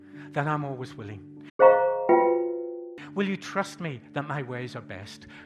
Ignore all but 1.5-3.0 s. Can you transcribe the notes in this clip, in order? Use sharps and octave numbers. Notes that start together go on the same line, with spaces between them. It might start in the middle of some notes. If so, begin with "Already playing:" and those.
G#4 C5 D#5 F5 A#5 C#6
F4 F#4 B4 E5 G5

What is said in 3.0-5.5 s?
Will you trust me that my ways are best,